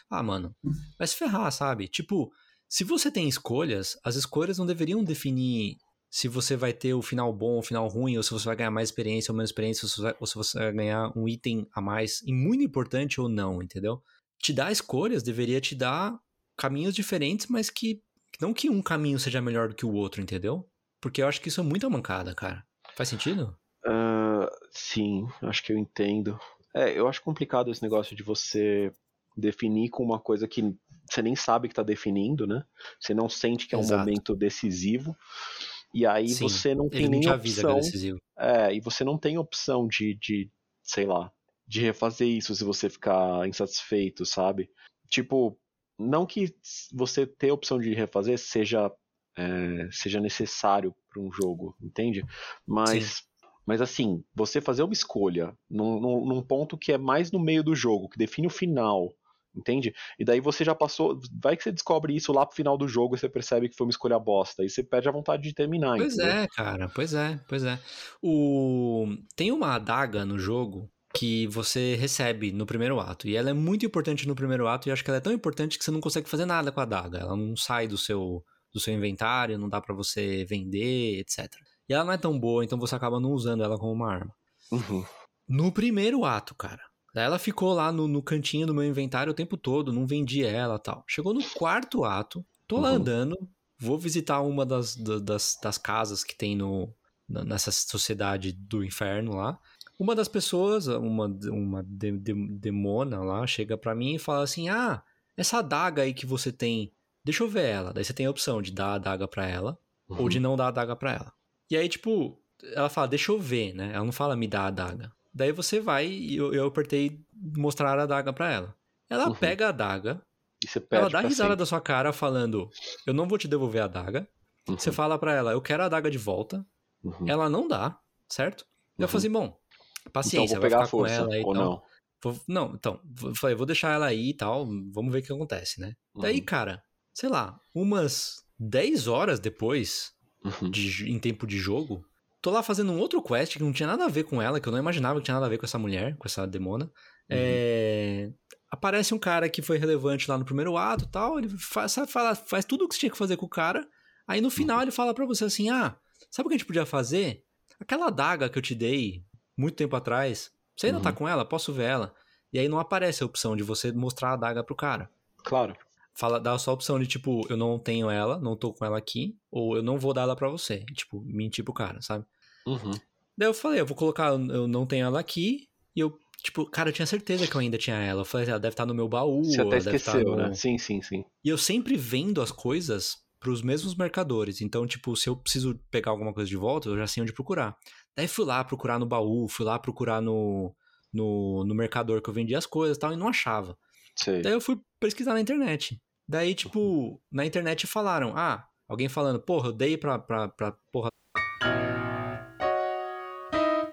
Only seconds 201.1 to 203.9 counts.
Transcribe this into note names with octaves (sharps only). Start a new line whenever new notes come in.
D6 A#6 C#7
A1 B2 D#5 F6 G#6 F#7
F#4 C#5 D#5 F#5
D#4 E4 D#5